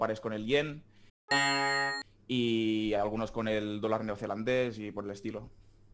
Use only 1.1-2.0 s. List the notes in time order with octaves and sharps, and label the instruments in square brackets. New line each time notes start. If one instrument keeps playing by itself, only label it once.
[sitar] C#3 [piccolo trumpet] G#4 [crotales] A#6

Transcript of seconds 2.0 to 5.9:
y algunos con el dólar neozelandés y por el estilo.